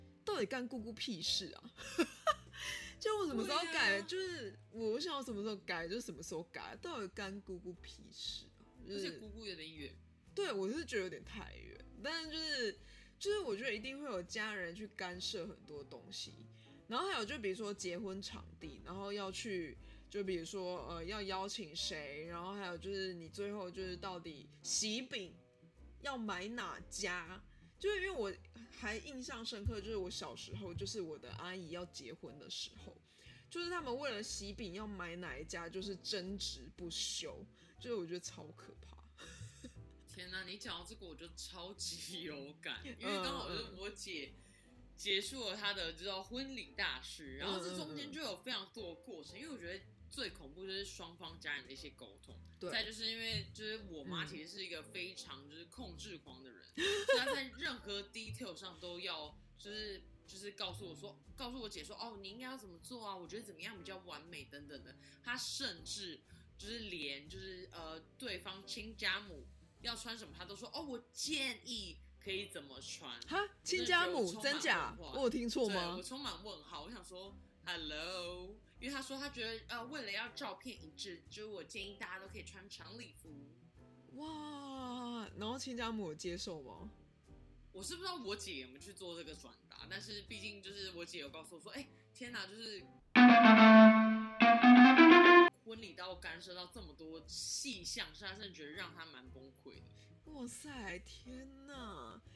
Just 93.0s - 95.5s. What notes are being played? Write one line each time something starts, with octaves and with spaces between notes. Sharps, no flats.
B3
A#3
A3
A3
A#3
B3
B3
C4
E4
F4
F4